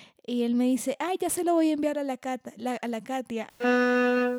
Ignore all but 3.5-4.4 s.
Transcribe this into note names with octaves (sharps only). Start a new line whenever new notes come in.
B3